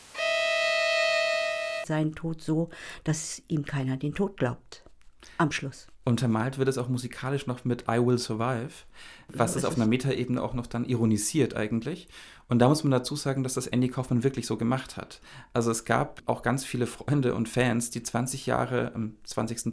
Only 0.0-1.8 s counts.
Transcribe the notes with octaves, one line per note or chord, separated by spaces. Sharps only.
D#5 E5